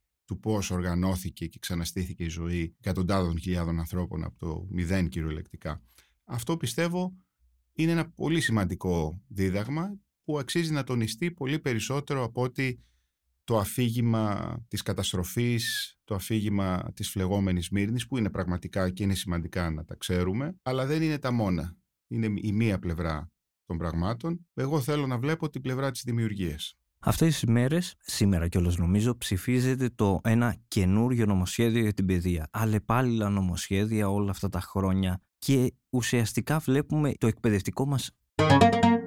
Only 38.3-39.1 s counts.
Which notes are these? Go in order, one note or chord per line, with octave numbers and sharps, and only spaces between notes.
D#3
C#3
A#3
A#3
A#3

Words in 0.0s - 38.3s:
του πώς οργανώθηκε και ξαναστήθηκε η ζωή εκατοντάδων χιλιάδων ανθρώπων από το μηδέν κυριολεκτικά. Αυτό πιστεύω είναι ένα πολύ σημαντικό δίδαγμα που αξίζει να τονιστεί πολύ περισσότερο από ότι το αφήγημα της καταστροφής, το αφήγημα της φλεγόμενης Μύρνης που είναι πραγματικά και είναι σημαντικά να τα ξέρουμε αλλά δεν είναι τα μόνα. Είναι η μία πλευρά των πραγμάτων. Εγώ θέλω να βλέπω την πλευρά της δημιουργίας. Αυτές τις μέρες, σήμερα κιόλας νομίζω, ψηφίζεται το ένα καινούριο νομοσχέδιο για την παιδεία. Αλλεπάλληλα νομοσχέδια όλα αυτά τα χρόνια και ουσιαστικά βλέπουμε το εκπαιδευτικό μας